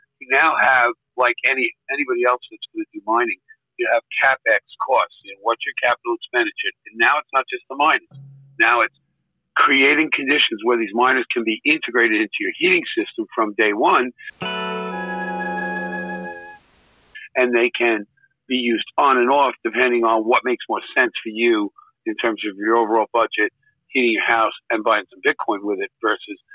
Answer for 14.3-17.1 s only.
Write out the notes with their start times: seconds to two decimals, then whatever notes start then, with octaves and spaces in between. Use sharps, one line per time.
14.42 F#3 A3 A4 B4
14.91 F2 G#5